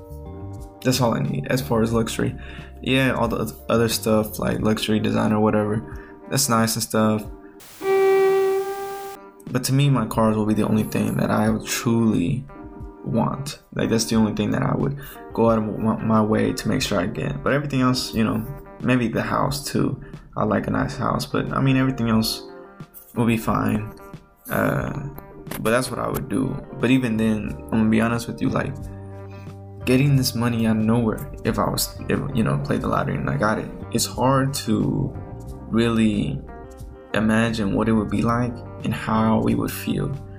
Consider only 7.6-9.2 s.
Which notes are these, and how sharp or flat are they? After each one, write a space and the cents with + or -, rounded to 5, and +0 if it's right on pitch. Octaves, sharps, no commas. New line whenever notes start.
G4 -25
G4 +15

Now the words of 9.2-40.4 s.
But to me, my cars will be the only thing that I would truly want. Like that's the only thing that I would go out of my way to make sure I get. But everything else, you know, maybe the house too. I like a nice house, but I mean everything else will be fine. Uh, but that's what I would do. But even then, I'm gonna be honest with you, like getting this money out of nowhere. If I was, if, you know, play the lottery and I got it, it's hard to really imagine what it would be like and how we would feel.